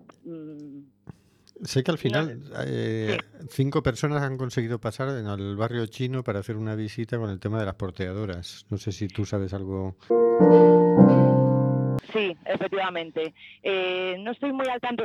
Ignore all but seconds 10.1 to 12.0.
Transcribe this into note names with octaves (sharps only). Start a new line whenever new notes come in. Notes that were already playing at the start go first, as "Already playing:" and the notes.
Already playing: A#3 F4 A#4
F3 D4 A#4
C3 G3 D4 F4 C5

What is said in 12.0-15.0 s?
Sí, efectivamente. Eh, no estoy muy al tanto.